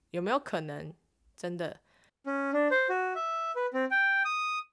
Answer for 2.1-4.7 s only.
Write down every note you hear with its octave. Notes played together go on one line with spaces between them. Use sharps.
C#4
D4
C5
F#4
E5
B4
C4
G5
D#6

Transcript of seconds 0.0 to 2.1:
有没有可能真的